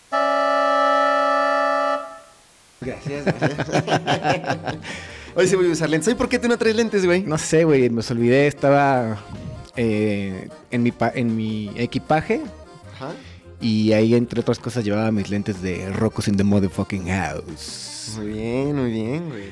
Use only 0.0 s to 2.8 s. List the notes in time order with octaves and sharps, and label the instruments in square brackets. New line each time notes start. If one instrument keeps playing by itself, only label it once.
[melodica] C#4 D5 E5